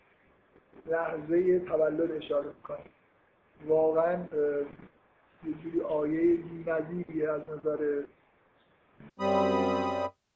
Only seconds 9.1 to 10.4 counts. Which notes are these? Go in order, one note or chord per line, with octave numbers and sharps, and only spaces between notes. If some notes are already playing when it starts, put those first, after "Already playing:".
F#2 G3 C4 B5 D#6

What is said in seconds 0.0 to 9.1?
لحظه تولد اشاره می‌کنه. واقعا یه جوری آیه بی‌نظیریه از نظر